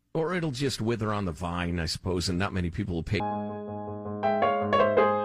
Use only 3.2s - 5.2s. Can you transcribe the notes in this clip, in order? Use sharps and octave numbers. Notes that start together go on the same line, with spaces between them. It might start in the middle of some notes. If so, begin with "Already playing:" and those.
Already playing: G#2 G#5
G#3
G#3
G#2
G#2
G#2
G#3 E5 G5
G#3 C#5 F5
G#2
C#5
G#2 C5 E5
G#3 G#4 C5